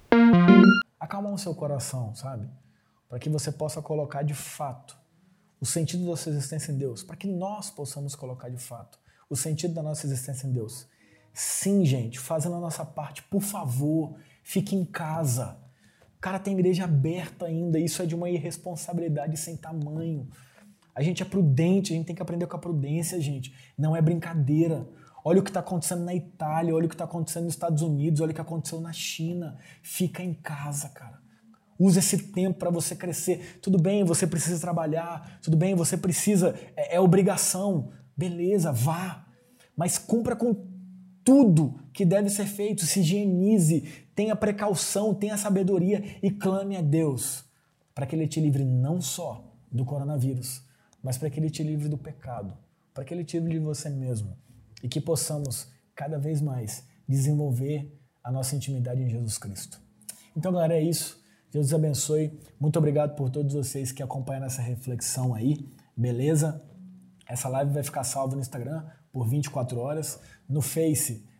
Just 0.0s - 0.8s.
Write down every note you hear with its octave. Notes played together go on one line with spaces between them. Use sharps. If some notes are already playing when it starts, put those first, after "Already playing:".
A#3
F3
F#3 G3 A#3 F4
F6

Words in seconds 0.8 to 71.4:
acalmar o seu coração, sabe? Para que você possa colocar de fato o sentido da sua existência em Deus, para que nós possamos colocar de fato o sentido da nossa existência em Deus. Sim, gente, fazendo a nossa parte, por favor, fique em casa. Cara, tem igreja aberta ainda, isso é de uma irresponsabilidade sem tamanho. A gente é prudente, a gente tem que aprender com a prudência, gente. Não é brincadeira. Olha o que está acontecendo na Itália, olha o que está acontecendo nos Estados Unidos, olha o que aconteceu na China. Fica em casa, cara. Use esse tempo para você crescer. Tudo bem, você precisa trabalhar. Tudo bem, você precisa. É, é obrigação. Beleza, vá. Mas cumpra com tudo que deve ser feito. Se higienize, tenha precaução, tenha sabedoria e clame a Deus para que Ele te livre não só do coronavírus, mas para que Ele te livre do pecado, para que Ele te livre de você mesmo e que possamos cada vez mais desenvolver a nossa intimidade em Jesus Cristo. Então, galera, é isso. Deus abençoe. Muito obrigado por todos vocês que acompanham essa reflexão aí, beleza? Essa live vai ficar salva no Instagram por 24 horas, no Face,